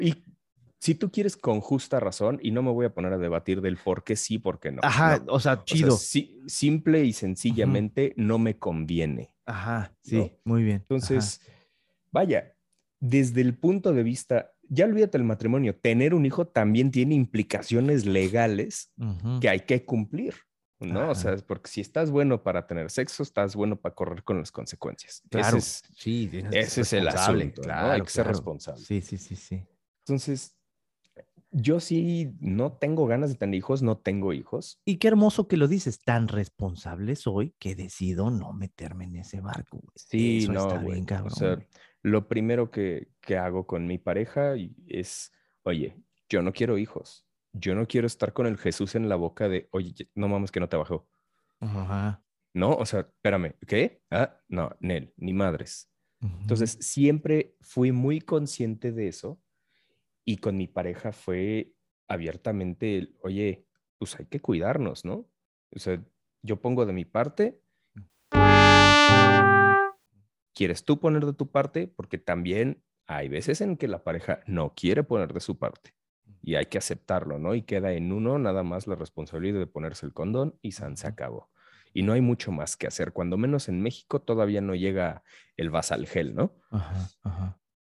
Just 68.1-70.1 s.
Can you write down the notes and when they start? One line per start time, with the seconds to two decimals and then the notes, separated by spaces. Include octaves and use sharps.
68.35 G1 G2 D4 G#4
69.09 G#2 B2 G4